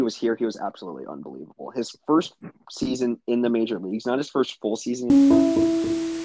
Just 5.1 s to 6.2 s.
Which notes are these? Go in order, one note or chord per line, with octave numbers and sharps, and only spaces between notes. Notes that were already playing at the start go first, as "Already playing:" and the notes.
Already playing: C#4
E4
E4
E4